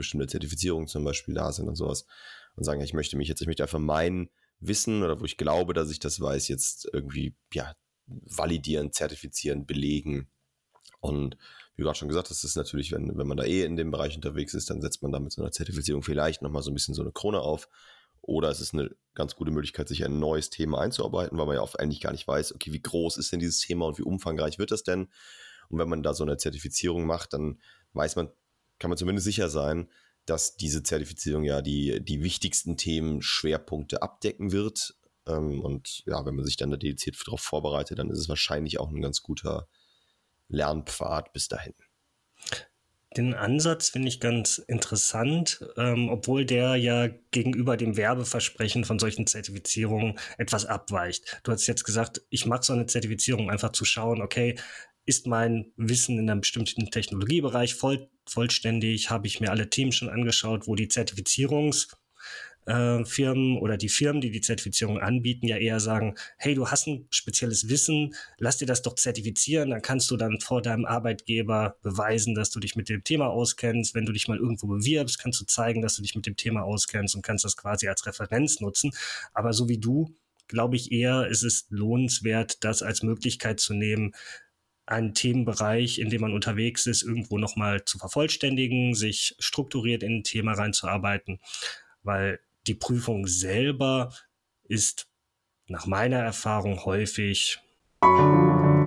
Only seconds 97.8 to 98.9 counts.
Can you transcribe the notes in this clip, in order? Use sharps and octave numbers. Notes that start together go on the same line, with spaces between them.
F#2 B5 C#6
D3
F3
F#2
D3